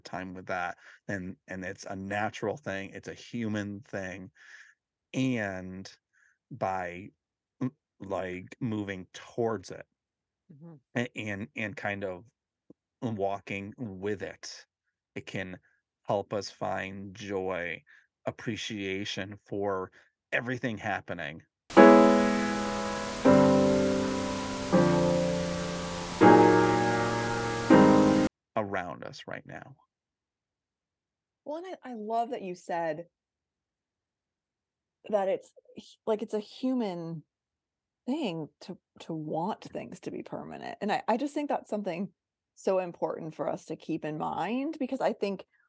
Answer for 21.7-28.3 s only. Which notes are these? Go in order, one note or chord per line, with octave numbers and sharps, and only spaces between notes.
G#3 B3 E4 G#4 C#5
G2 D3 G3 C4
F2 D3 F3
A#2 F#3 A#3 D#4 G#4
G2 D#3 G#3 C4 D#4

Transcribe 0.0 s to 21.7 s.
time with that and and it's a natural thing it's a human thing and by like moving towards it Mhm. a- and and kind of walking with it it can help us find joy appreciation for everything happening